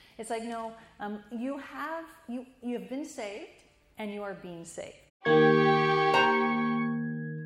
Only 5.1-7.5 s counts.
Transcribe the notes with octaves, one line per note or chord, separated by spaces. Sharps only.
D#3 A#3 G4 C#6 G#6
C5 A#5